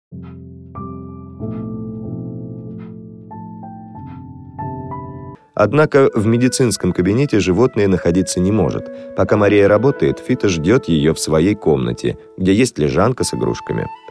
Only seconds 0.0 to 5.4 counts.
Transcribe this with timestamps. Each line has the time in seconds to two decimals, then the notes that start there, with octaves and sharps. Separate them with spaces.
0.11 F2 C3 G3
0.75 F2 C3 G3 D6
1.39 B1 A2 F3 A3 C4
2.02 B1 A2 F3 A3 C4
2.66 A2 F3 A3
3.31 A2 F3 A3 A5
3.63 G5
3.94 G1 F2 C3 A5
4.58 G1 F2 C3 A5
4.91 B5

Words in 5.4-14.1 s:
Однако в медицинском кабинете животное находиться не может. Пока Мария работает, Фита ждет ее в своей комнате, где есть лежанка с игрушками.